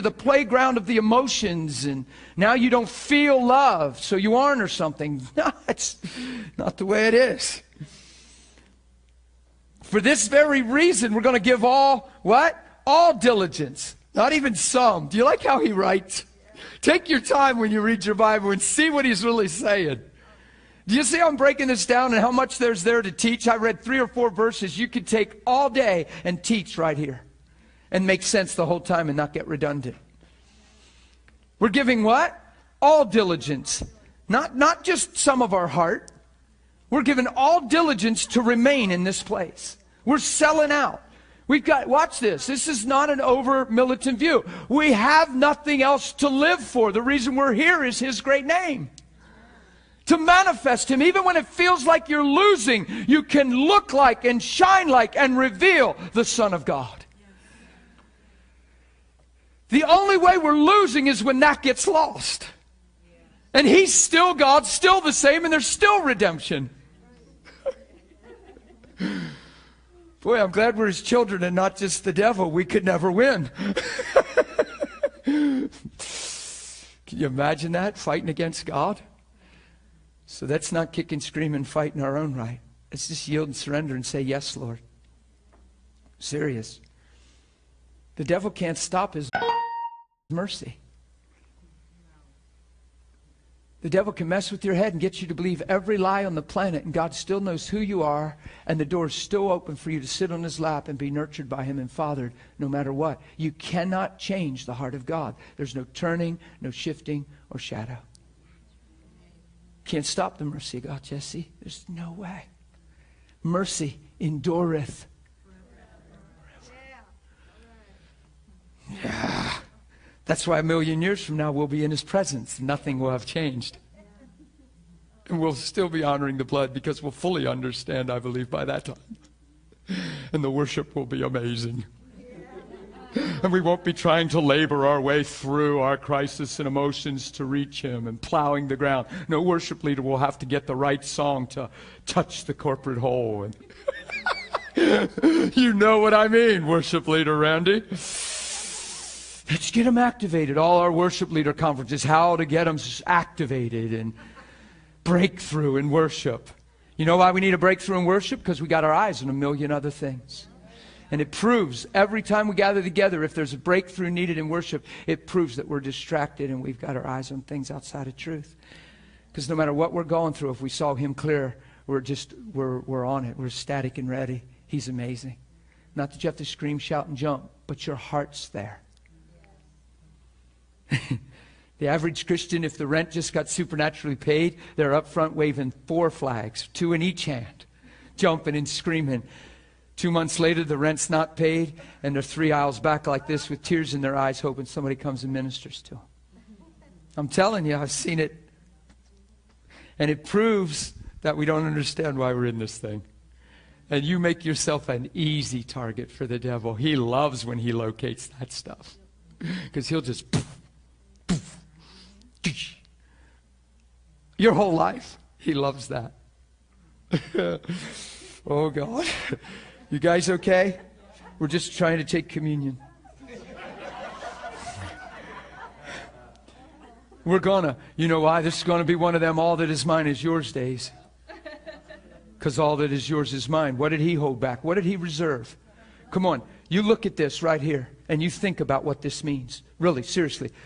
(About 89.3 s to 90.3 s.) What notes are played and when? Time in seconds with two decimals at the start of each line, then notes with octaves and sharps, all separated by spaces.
89.35 F#5
89.42 A#4
89.49 A#5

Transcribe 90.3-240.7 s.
mercy. The devil can mess with your head and get you to believe every lie on the planet, and God still knows who you are, and the door is still open for you to sit on his lap and be nurtured by him and fathered no matter what. You cannot change the heart of God. There's no turning, no shifting, or shadow. Can't stop the mercy of God, Jesse. There's no way. Mercy endureth. Yeah. That's why a million years from now we'll be in his presence. Nothing will have changed. And we'll still be honoring the blood because we'll fully understand, I believe, by that time. And the worship will be amazing. And we won't be trying to labor our way through our crisis and emotions to reach Him and plowing the ground. No worship leader will have to get the right song to touch the corporate hole. you know what I mean, worship leader Randy. Let's get them activated. All our worship leader conferences, how to get them activated and breakthrough in worship. You know why we need a breakthrough in worship? Because we got our eyes on a million other things. And it proves every time we gather together, if there's a breakthrough needed in worship, it proves that we're distracted and we've got our eyes on things outside of truth. Because no matter what we're going through, if we saw Him clear, we're just, we're, we're on it. We're static and ready. He's amazing. Not that you have to scream, shout, and jump, but your heart's there. the average Christian, if the rent just got supernaturally paid, they're up front waving four flags, two in each hand, jumping and screaming. Two months later, the rent's not paid, and they're three aisles back like this with tears in their eyes, hoping somebody comes and ministers to them. I'm telling you, I've seen it. And it proves that we don't understand why we're in this thing. And you make yourself an easy target for the devil. He loves when he locates that stuff. Because he'll just Poof, poof, your whole life. He loves that. oh, God. You guys okay? We're just trying to take communion. We're gonna. You know why? This is gonna be one of them all that is mine is yours days. Because all that is yours is mine. What did he hold back? What did he reserve? Come on. You look at this right here and you think about what this means. Really, seriously.